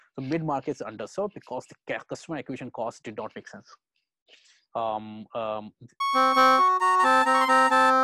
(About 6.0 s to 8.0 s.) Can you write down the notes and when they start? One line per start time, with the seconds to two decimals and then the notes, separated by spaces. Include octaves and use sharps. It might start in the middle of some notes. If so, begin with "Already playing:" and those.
Already playing: C#6
6.15 C4
6.36 C4
6.58 F#4
6.80 F#4 A#5
6.99 A#5
7.03 C4 A5
7.26 C4 A#5
7.34 C#6
7.41 C6
7.48 C4 A#5
7.71 C4 A5